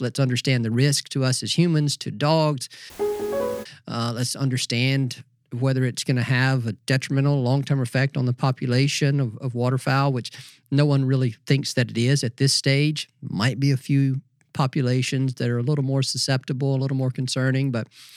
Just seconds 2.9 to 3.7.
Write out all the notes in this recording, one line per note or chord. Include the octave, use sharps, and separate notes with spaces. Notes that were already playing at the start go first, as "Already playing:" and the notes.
G#4
G#4
C#5
B4